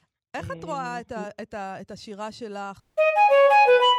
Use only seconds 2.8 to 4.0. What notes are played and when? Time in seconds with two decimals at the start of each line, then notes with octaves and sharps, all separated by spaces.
2.98 D#5
3.16 G#5
3.30 C#5
3.50 G#5
3.67 B4
3.81 B5